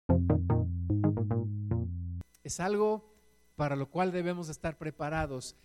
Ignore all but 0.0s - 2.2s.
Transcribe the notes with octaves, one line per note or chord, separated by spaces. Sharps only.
F2 C3 F3
A#2 D#3
A#2 D#3
G#2
D#3 G#3
A#2
A#2
F2 A#2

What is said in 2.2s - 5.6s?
es algo para lo cual debemos estar preparados.